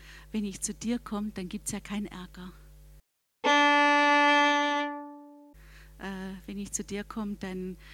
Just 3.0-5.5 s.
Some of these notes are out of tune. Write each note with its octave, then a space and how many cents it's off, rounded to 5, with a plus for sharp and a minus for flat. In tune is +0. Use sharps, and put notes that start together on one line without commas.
D4 -20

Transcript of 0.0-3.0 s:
Wenn ich zu dir komme, dann gibt es ja keinen Ärger